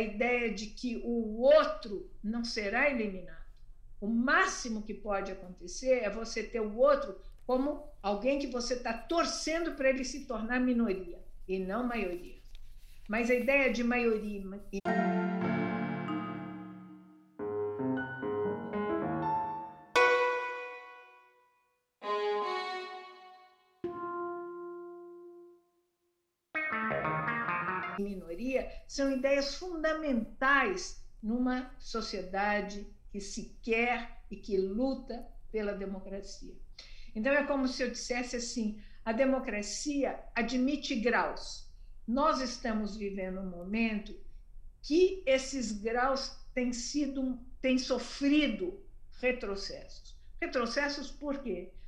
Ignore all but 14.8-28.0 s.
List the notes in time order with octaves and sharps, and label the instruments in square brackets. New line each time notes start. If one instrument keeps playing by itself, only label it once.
[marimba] F#3 G6 A#6 [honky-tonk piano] G3 A3 F4
[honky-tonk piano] D2 A#2
[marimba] D#4
[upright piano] G#2
C3
F#6
G#2
F#1
G#3
E4
D#2
A5
[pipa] F#4 B4
[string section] G#3
F#4
[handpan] F4
[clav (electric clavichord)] D#4
A3
C#2
D#3
A#3
F3
F#3
F5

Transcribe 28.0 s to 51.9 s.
minoria são ideias fundamentais numa sociedade que se quer e que luta pela democracia. Então é como se eu dissesse assim: a democracia admite graus. Nós estamos vivendo um momento que esses graus têm sido têm sofrido retrocessos. Retrocessos por quê?